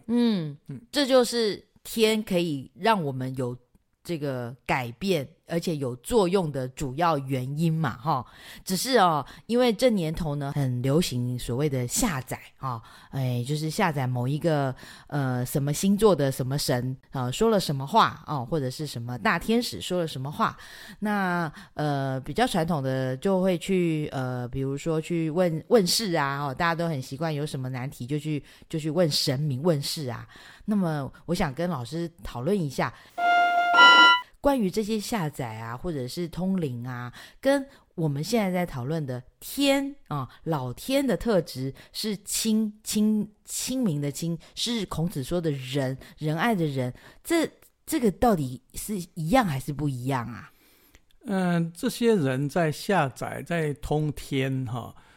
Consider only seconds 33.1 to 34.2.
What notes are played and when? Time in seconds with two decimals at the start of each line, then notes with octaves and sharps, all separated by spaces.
33.20 F5
33.76 B5 F6